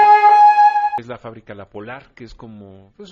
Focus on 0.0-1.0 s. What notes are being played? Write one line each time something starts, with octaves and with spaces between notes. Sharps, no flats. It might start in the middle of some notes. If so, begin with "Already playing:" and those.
Already playing: G#4
G#5